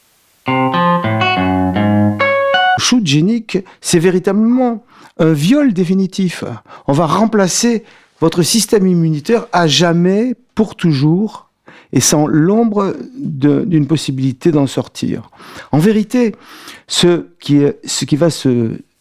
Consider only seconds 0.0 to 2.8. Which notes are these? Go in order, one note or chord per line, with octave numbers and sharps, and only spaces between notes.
C3
F3
A2
F#4
F#2
G#2
C#5
F#5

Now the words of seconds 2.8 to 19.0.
shoot génique, c'est véritablement un viol définitif. On va remplacer votre système immunitaire à jamais, pour toujours, et sans l'ombre d'une possibilité d'en sortir. En vérité, ce qui, va se,